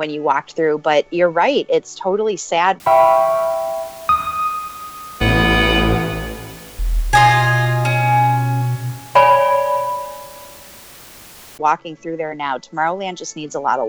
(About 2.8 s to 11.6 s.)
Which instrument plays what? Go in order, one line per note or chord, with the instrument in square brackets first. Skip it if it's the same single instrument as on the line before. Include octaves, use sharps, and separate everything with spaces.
[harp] E5 G5 B5 C#6 F6
[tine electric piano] D#6
[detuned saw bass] A1 [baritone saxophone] B3
[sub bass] E1
[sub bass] B2 [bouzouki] F4 D#5 G#5
[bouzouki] C#4
[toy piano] C#5 D5 G#5 B5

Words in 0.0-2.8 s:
when you walked through. But you're right; it's totally sad